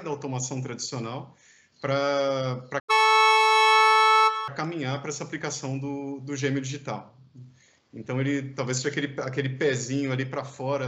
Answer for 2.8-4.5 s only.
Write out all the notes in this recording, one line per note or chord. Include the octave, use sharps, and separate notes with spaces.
A4 C#6 E6